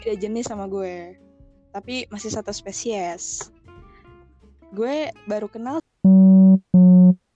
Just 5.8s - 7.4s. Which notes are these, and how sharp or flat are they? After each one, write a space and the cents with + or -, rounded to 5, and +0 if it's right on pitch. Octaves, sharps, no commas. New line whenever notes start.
F#3 +45
F#3 -30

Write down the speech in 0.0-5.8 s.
beda jenis sama gue. Tapi masih satu spesies. Gue baru kenal